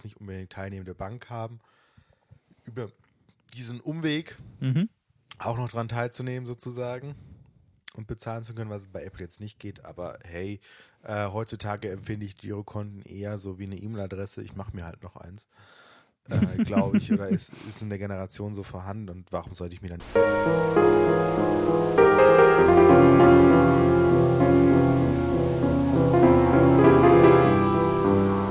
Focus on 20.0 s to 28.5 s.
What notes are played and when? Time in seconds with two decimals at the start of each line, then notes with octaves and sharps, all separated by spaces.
20.15 G#2 A#4 C#5
20.46 E3
20.76 G#2 F4 G#4
21.07 E3
21.37 G#2
21.68 E3
21.98 G#2 G4 A#4
22.18 G#4 C5
22.28 E3
22.38 G4 A#4
22.59 F2 G4
22.68 F4
22.77 E4 G4
22.89 C3 E3 C#4 F4
23.19 F2 C#4 F4
23.49 C3 E3
23.80 F2
24.11 C3 E3
24.40 F2 C#4 F4
24.71 C3 E3
25.01 E2
25.32 C3 E3
25.62 E2 C#4
25.93 C3 E3
26.14 F4
26.23 E2 C4 E4
26.53 C3 E3 C#4 F4
26.79 G#4
26.83 E2 E4 G4
27.03 F4 G#4
27.14 C3 E3
27.23 E4 G4
27.44 G2
27.74 E3
28.04 G2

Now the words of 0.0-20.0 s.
nicht unbedingt teilnehmende Bank haben, über diesen Umweg mhm. auch noch dran teilzunehmen sozusagen und bezahlen zu können, was bei Apple jetzt nicht geht. Aber hey, äh, heutzutage empfinde ich Girokonten eher so wie eine E-Mail-Adresse. Ich mache mir halt noch eins. Äh, glaube ich, oder ist, ist in der Generation so vorhanden und warum sollte ich mir dann